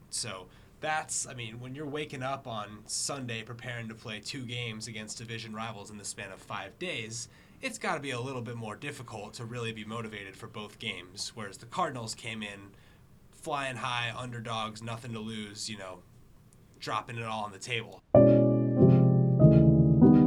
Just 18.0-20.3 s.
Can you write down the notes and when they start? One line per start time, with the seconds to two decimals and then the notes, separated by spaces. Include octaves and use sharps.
18.14 B2 G#3 C#4 E4 D5
18.77 C3 F3 G#3 C4
19.39 D#2 C#3 E3 A3 D#5
20.01 D#3 G3 B3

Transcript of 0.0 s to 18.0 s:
So that's I mean when you're waking up on Sunday preparing to play two games against division rivals in the span of five days it's got to be a little bit more difficult to really be motivated for both games. Whereas the Cardinals came in flying high, underdogs, nothing to lose, you know, dropping it all on the table.